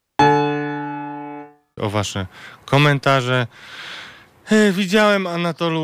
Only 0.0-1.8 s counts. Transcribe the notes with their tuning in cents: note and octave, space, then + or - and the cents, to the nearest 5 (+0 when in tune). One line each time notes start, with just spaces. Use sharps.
D3 +0 G#5 +45